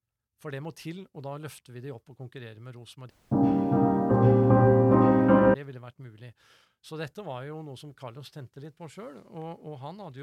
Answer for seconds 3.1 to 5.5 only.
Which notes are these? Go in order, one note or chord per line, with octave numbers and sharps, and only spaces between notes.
C#3 G3 A#3 D#4
C#3 G3 A#3 D#4
A#2 G3 C4 G4
A#2 G3 C4 G4
G3 C4 D#4
G3 C4 D#4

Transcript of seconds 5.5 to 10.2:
Det ville vært mulig. Så dette var jo noe som Carlos tente litt på sjøl, og, og han hadde